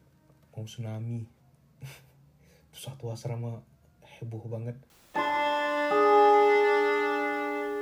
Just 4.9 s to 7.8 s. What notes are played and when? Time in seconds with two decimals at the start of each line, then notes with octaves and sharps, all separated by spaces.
5.15 D4 A5 C6
5.90 G#4